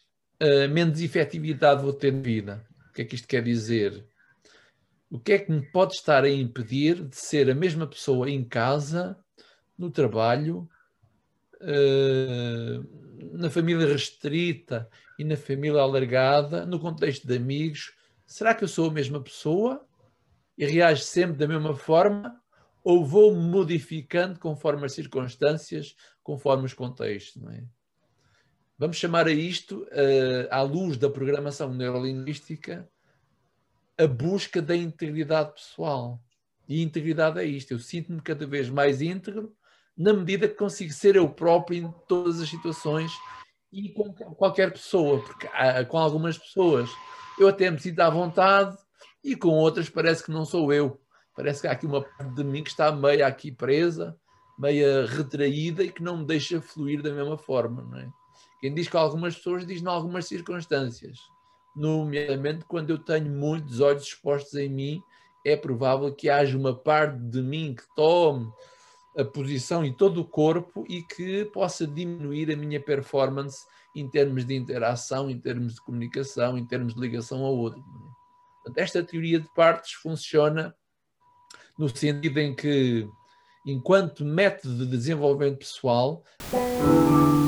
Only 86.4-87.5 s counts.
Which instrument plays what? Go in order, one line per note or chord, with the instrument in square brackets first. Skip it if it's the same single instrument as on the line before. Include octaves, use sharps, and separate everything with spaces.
[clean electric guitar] B3
[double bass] E2 [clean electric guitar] D3
[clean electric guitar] D3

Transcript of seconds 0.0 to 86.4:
uh, menos efetividade vou ter na vida. O que é que isto quer dizer? O que é que me pode estar a impedir de ser a mesma pessoa em casa, no trabalho, uh, na família restrita e na família alargada, no contexto de amigos? Será que eu sou a mesma pessoa e reajo sempre da mesma forma? Ou vou modificando conforme as circunstâncias, conforme os contextos, não é? Vamos chamar a isto, uh, à luz da programação neurolinguística, a busca da integridade pessoal. E integridade é isto, eu sinto-me cada vez mais íntegro na medida que consigo ser eu próprio em todas as situações e com qualquer pessoa, porque com algumas pessoas eu até me sinto à vontade e com outras parece que não sou eu parece que há aqui uma parte de mim que está meio aqui presa, meia retraída e que não me deixa fluir da mesma forma, não é? Quem diz que algumas pessoas diz em algumas circunstâncias, nomeadamente quando eu tenho muitos olhos expostos em mim, é provável que haja uma parte de mim que tome a posição em todo o corpo e que possa diminuir a minha performance em termos de interação, em termos de comunicação, em termos de ligação ao outro. É? Esta teoria de partes funciona no sentido em que, enquanto método de desenvolvimento pessoal,